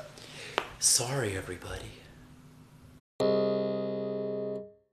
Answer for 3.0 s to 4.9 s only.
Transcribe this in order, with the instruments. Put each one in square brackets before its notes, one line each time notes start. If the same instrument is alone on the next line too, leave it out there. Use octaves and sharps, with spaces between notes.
[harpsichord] C2 [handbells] G#4 D#5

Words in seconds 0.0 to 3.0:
Sorry, everybody.